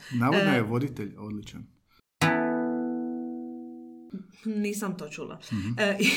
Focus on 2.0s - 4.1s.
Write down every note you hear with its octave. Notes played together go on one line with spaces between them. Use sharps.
E3 B3 A4